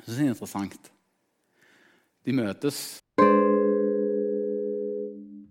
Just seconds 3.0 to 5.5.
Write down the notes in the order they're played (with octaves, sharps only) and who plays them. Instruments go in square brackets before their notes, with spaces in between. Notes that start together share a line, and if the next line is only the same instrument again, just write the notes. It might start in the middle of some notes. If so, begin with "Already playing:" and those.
[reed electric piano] G#3 D4 [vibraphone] G#4 B4 [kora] C5 D5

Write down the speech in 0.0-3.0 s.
synes det er interessant. De møtes